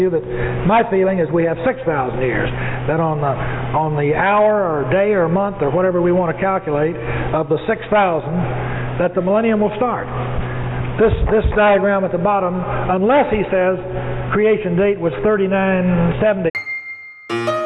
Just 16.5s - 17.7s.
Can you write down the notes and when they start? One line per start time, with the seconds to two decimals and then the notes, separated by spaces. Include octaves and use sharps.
16.55 C7
17.30 A#2
17.47 D#5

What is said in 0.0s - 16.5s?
you that my feeling is we have 6,000 years. That on the, on the hour or day or month or whatever we want to calculate of the 6,000, that the millennium will start. This, this diagram at the bottom, unless he says creation date was 3970